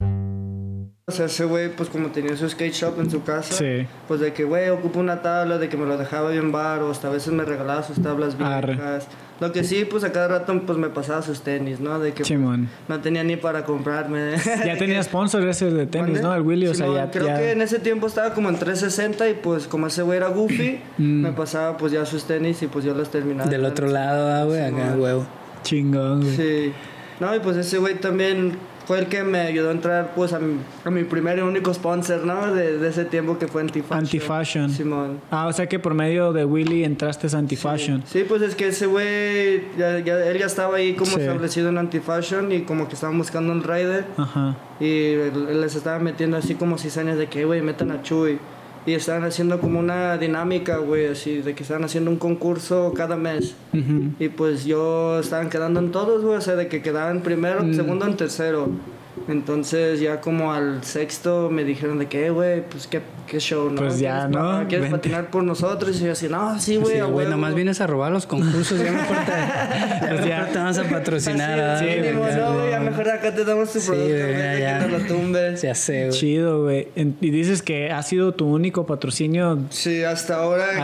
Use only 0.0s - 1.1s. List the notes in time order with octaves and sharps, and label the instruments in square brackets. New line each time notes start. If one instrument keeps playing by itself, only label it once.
[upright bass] G2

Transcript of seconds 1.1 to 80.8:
o sea, ese güey, pues como tenía su skate shop en su casa, Sí. pues de que, güey, ocupo una tabla, de que me lo dejaba bien bar, o hasta a veces me regalaba sus tablas Arre. Lo que sí, pues a cada rato, pues me pasaba sus tenis, ¿no? De que no tenía ni para comprarme. Ya tenía sponsor ese de tenis. ¿no? El Willy, o sea, ya. Creo ya- que en ese tiempo estaba como en 360 y pues como ese güey era goofy, Mm. me pasaba pues ya sus tenis y pues yo los terminaba. Del otro lado, ah, güey, acá, huevo. Chingón, güey. Sí. No, y pues ese güey también, fue el que me ayudó a entrar pues a mi, a mi primer y único sponsor, ¿no? De, de ese tiempo que fue Antifashion. Antifashion. Simón. Ah, o sea que por medio de Willy entraste a Antifashion. Sí, pues es que ese güey, ya, ya- él ya estaba ahí como Sí. establecido en Antifashion y como que estaban buscando un rider Ajá. y él- les estaba metiendo así como cizañas de que, güey, metan a Chuy. Y estaban haciendo como una dinámica, güey, así, de que estaban haciendo un concurso cada mes. Y pues yo estaban quedando en todos, güey, o sea, de que quedaban primero, Mm. segundo, en tercero. Entonces ya como al sexto me dijeron de que, "Eh, güey, pues qué, qué show, ¿no? Pues ya, ¿Quieres pa- ¿no? ¿Quieres Vente. patinar por nosotros? Y yo así, no, sí, güey, Sí, a güey, huevo". nomás vienes a robar los concursos, ya mejor te, Pues ya. te vamos a patrocinar. Sí, güey, mínimo, acá, no, güey. ya mejor acá te damos tu Sí, producto, güey, ya, que no lo tumbes. Ya sé, güey. Chido, güey. Y dices que ha sido tu único patrocinio. Sí, hasta ahora.